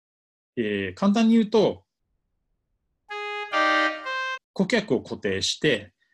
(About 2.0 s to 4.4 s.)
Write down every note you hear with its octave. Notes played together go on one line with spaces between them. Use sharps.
G#4
D#4 G4 D5 D#5 F5 G5
C5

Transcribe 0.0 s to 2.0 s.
えー、簡単に言うと、